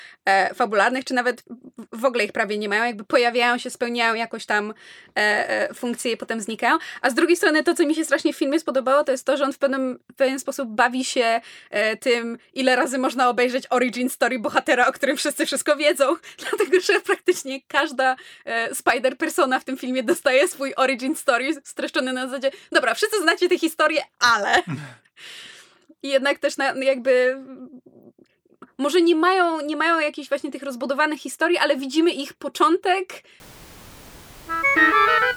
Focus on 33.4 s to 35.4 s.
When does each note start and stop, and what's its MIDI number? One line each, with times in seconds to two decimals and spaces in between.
34.49 34.59 64
34.63 34.75 73
34.63 34.74 97
34.76 34.92 63
34.76 34.92 64
34.76 34.92 69
34.76 34.86 94
34.92 35.07 68
34.92 35.23 69
34.92 35.07 86
35.07 35.18 70
35.07 35.18 75
35.07 35.21 90
35.22 35.31 71
35.22 35.31 79
35.22 35.32 90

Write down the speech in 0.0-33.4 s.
e, fabularnych, czy nawet w ogóle ich prawie nie mają, jakby pojawiają się, spełniają jakoś tam e, e, funkcje i potem znikają. A z drugiej strony to, co mi się strasznie w filmie spodobało, to jest to, że on w pewnym, w pewien sposób bawi się e, tym, ile razy można obejrzeć origin story bohatera, o którym wszyscy wszystko wiedzą, dlatego, że praktycznie każda e, spider-persona w tym filmie dostaje swój origin story streszczony na zasadzie, dobra, wszyscy znacie tę historię, ale... I jednak też na, jakby może nie mają, nie mają jakichś właśnie tych rozbudowanych historii, ale widzimy ich początek,